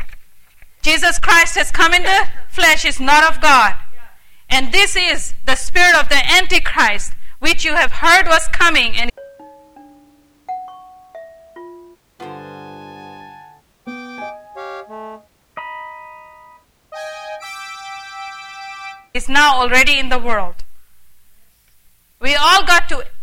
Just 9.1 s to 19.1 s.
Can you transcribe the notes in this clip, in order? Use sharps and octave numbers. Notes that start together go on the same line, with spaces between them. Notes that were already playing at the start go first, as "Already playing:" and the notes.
C#5
D#4
D4
F#5
C#6
E5
F4
G2 D3 B3 F4 C5 F#5 G#5 A5
B3 G5 D6
D#5 G#5
G4 C#5 F5
A3
D#5 A#5 B5
D#5 G5 G#5
G5 D6 E6 B6 D7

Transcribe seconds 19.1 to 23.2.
is now already in the world. We all got to,